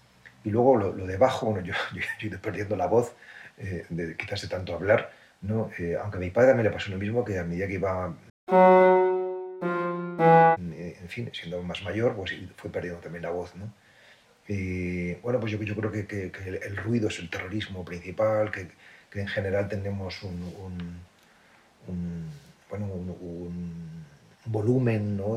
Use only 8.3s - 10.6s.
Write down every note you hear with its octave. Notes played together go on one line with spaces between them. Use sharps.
F#3
F3
E3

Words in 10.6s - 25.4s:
eh, en fin, siendo más mayor, pues fue perdiendo también la voz. ¿no? Y, bueno, pues yo, yo creo que, que, que el, ruido es el terrorismo principal, que, que en general tenemos un, un, un bueno, un, volumen ¿no?